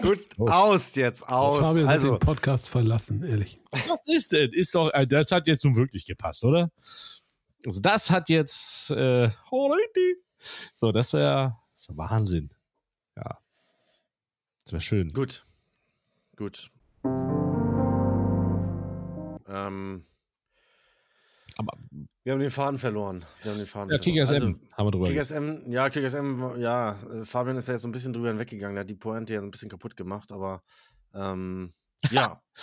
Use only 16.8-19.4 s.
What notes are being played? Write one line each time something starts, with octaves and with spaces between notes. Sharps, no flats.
G1 G2 C3 F3
D3
A#3
C4
D#4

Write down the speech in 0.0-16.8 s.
Gut, aus jetzt, aus. Fabian hat also, den Podcast verlassen, ehrlich. Was ist denn? Ist doch, äh, das hat jetzt nun wirklich gepasst, oder? Also das hat jetzt, äh, so, das wäre Wahnsinn. Ja. Das wäre schön. gut. Gut.